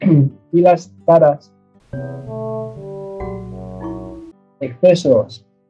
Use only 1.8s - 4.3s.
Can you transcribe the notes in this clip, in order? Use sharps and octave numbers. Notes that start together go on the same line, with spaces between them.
E2 C3 B3 C4 C#5
B2 D3 A3
D3 G3
B1 A#2 F#3 F#4 G#4 F#5
F#2
D#4 E4 C#6